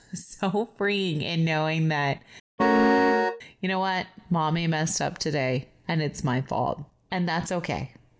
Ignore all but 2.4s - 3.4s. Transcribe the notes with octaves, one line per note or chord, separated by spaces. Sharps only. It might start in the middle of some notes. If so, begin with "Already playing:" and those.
A3 C#4 F#4 A#4 C#5 A#5